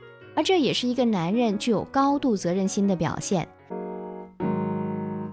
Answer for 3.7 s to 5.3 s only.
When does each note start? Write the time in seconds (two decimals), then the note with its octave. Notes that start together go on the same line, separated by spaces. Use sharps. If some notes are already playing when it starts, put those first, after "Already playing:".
Already playing: F#3 A#3 D#4 G#4
4.40 G#2 D#3 F#3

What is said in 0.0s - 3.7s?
而这也是一个男人具有高度责任心的表现。